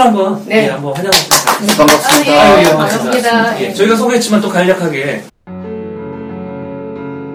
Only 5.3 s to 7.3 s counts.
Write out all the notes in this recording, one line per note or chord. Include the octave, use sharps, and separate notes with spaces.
F#2
A3
E3
C#3
A3
F#2
C#3
C#3
A3
C#3
E3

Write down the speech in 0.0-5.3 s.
한번, 네. 예, 한번 환영하겠습니다. 아, 예, 아유, 예, 반갑습니다. 예, 예. 저희가 소개했지만 또 간략하게